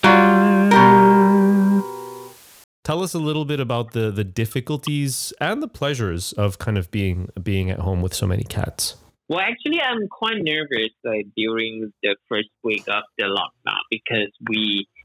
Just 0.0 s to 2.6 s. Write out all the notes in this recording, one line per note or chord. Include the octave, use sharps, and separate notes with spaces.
F#3 G3 F4
B2 G4 A#4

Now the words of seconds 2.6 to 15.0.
Tell us a little bit about the the difficulties and the pleasures of kind of being being at home with so many cats. Well, actually, I'm quite nervous like, during the first week of the lockdown because we